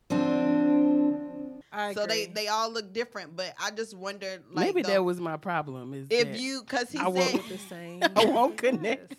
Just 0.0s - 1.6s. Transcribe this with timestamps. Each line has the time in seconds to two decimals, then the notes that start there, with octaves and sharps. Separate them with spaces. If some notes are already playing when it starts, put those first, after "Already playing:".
0.10 D3 F3 C4 D4